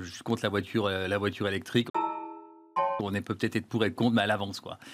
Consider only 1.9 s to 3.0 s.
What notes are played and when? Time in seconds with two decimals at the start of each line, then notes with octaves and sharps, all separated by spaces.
1.94 E4 G#4 D#5 A5 A#5 E6
2.76 C#5 E5 G5 A5 C6